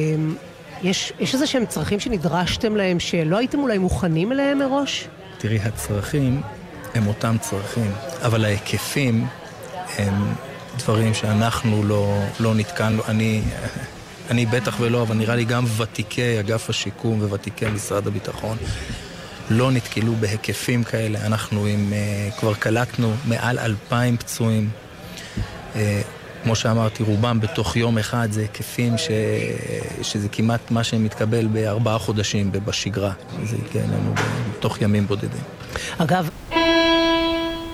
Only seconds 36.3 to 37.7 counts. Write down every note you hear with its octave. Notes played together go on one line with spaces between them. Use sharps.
E4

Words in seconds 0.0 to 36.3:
אה, יש, יש איזה שהם צרכים שנדרשתם להם שלא הייתם אולי מוכנים אליהם מראש? תראי, הצרכים הם אותם צרכים, אבל ההיקפים הם דברים שאנחנו לא, לא נתקענו, אני, אני בטח ולא, אבל נראה לי גם ותיקי אגף השיקום וותיקי משרד הביטחון לא נתקלו בהיקפים כאלה. אנחנו עם, uh, כבר קלטנו מעל אלפיים פצועים. כמו שאמרתי, רובם בתוך יום אחד זה היקפים ש... שזה כמעט מה שמתקבל בארבעה חודשים בשגרה. זה הגיע אלינו בתוך ימים בודדים. אגב,